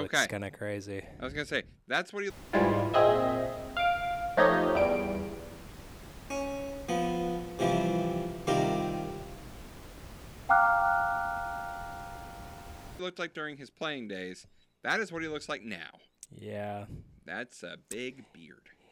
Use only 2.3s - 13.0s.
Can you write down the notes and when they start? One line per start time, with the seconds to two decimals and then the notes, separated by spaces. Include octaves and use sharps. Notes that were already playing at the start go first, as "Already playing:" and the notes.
2.53 G#2 E3 G3 G#3 E4 F4
2.94 A#2 C4 G#4 D#5 E5
3.77 F5 D7
4.37 F3 A3 D#4 G4 C#5 D#5
4.75 E2 G3 D7
6.30 C#4
6.89 F3 B3
7.59 C3 E3 F3 G3
8.47 C3 D#3 G3 F4 G4 A#4
10.49 F5 G5 A#5 D6 F6 F#6